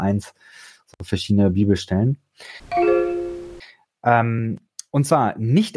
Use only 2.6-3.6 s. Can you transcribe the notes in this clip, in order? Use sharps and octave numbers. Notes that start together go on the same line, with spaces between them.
F5
F4
G#4
C5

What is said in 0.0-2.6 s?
1, so verschiedene Bibelstellen.